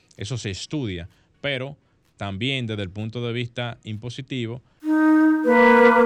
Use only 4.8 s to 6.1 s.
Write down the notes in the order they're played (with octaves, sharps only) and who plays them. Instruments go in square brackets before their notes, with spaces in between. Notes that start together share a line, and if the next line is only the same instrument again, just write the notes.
[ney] D#4
[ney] A#3 [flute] B4